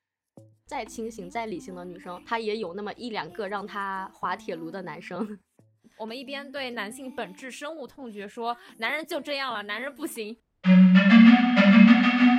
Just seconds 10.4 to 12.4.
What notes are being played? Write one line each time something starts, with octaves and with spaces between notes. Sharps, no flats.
F#3
G3
A#3
B3
G3
A#3
B3
B3
B3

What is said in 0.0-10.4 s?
再清醒、再理性的女生，她也有那么一两个让她滑铁卢的男生。我们一边对男性本质深恶痛绝，说男人就这样了，男人不行。